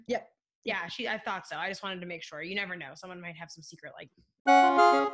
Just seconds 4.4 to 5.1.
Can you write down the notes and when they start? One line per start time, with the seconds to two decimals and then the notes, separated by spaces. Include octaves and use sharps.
4.47 C#4 F#5 F#6
4.63 F4
4.78 G#4 F5 F6
4.92 C#4